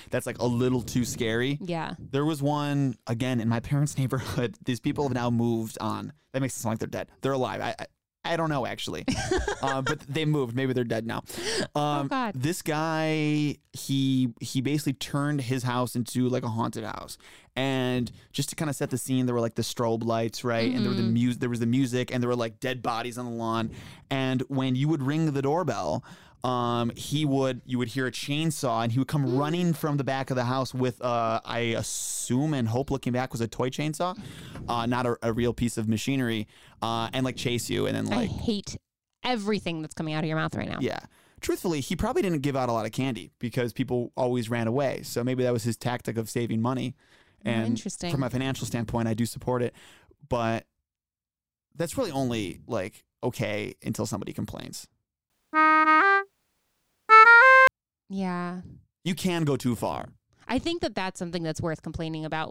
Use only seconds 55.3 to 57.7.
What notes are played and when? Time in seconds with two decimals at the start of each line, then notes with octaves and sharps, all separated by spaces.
55.55 D#4
55.85 D#4
56.01 G4
57.10 A4
57.25 A#4
57.42 C5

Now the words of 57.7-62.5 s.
Yeah. You can go too far. I think that that's something that's worth complaining about.